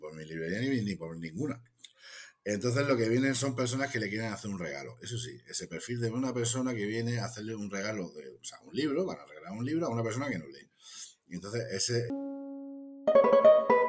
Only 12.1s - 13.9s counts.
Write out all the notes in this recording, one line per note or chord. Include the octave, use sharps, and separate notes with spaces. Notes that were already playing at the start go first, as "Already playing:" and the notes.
Already playing: C#4
D#5
C#5
B4
C#5
D#5
B4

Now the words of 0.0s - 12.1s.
por mi librería ni por ninguna. Entonces lo que vienen son personas que le quieren hacer un regalo. Eso sí, ese perfil de una persona que viene a hacerle un regalo de, o sea, un libro, van a regalar un libro a una persona que no lee. Y entonces ese,